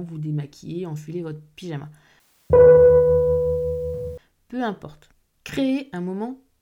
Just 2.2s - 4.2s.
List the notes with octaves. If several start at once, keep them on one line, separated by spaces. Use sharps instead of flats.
D#2 B4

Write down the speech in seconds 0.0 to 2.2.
vous démaquiller, enfiler votre pyjama.